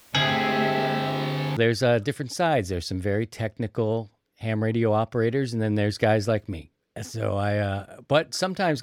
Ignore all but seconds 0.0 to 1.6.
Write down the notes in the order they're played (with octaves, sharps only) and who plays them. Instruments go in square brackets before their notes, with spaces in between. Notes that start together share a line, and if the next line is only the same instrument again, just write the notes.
[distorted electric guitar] D3 G4 [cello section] A3 E5 [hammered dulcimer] C4 D#5 G5 [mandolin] G#4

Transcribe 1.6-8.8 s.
there's uh, different sides. There's some very technical ham radio operators, and then there's guys like me. So I, uh, but sometimes